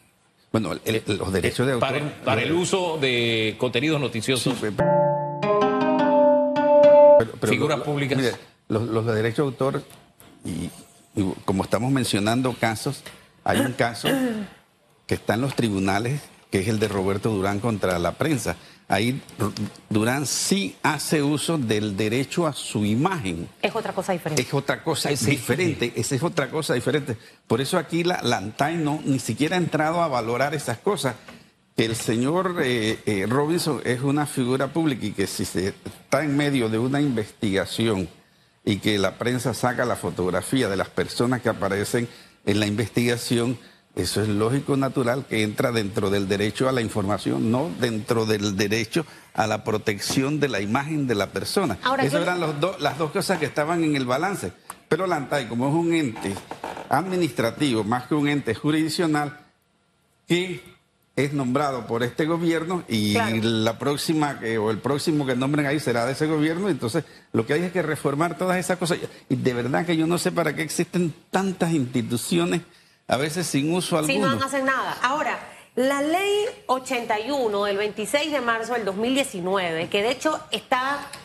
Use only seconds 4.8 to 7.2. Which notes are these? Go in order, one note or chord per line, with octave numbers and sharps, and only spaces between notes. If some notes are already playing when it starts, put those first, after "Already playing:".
Already playing: D3 F3
G#3
C4
D#4
D4
D4
D4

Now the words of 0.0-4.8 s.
Bueno, los derechos de autor. Para el, uso de contenidos noticiosos,